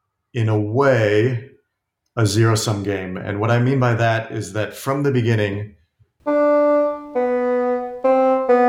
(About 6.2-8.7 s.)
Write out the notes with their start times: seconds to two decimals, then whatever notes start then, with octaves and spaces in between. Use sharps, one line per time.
6.27 D4
7.15 B3
8.04 C4
8.49 B3